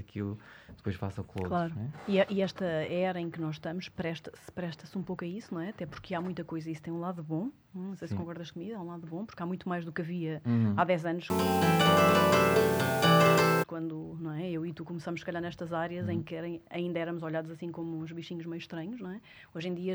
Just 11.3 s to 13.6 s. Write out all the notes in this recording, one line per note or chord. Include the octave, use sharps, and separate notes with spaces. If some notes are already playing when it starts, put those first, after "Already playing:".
Already playing: F#2 A3 E5
C4
E3 E5 G5
D5 F#5
F#2
C5 E5
A3
B4 D5
C3 C5 E5
A3
C3
E3 D5 F#5
C5 E5
C3
A4 C5